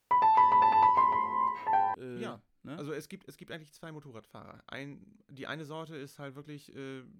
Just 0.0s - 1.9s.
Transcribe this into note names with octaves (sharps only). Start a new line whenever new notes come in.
B5
A5
B5
B5
A5
A5
B5
C6
B5
A5
G5